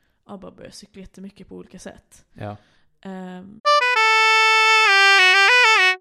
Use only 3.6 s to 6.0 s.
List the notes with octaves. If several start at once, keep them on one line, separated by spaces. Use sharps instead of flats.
D5
B4
A4
G4
F#4
G4
B4
A4
F#4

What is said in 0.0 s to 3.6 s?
Ja, bara börja cykla jättemycket på olika sätt. Ja. Eh,